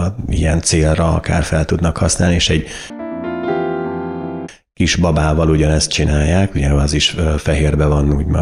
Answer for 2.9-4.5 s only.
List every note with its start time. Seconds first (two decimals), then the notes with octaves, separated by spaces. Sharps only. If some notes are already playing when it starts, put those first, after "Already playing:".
Already playing: A#3 D4
2.99 E4
3.11 F2
3.24 F4
3.43 F4
3.48 E3 G4
3.85 F2
4.21 E3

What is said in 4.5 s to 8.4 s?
kis babával ugyanezt csinálják, ugye az is fehérbe van úgy